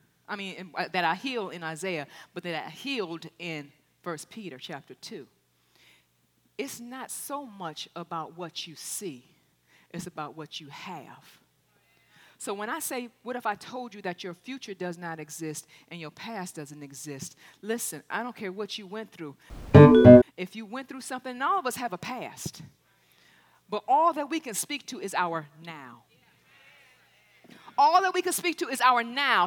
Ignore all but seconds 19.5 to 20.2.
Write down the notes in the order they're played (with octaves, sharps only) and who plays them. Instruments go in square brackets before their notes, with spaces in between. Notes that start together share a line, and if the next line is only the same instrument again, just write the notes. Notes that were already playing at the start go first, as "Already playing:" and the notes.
[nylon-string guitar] D3 [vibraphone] B3
[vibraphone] F#4
[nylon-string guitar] B2